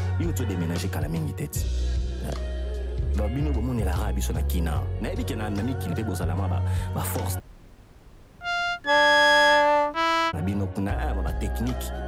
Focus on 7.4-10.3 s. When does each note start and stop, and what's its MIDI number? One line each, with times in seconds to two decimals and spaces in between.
8.44 8.74 77
8.87 9.87 62
8.87 9.65 92
9.96 10.29 64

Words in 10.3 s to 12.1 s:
na bino kuna mwa batechnike